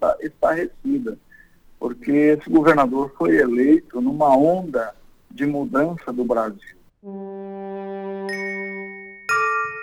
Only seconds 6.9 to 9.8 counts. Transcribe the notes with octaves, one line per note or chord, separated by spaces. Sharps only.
G3
A#6 C#7
A4 D6 F6 A#6 D#7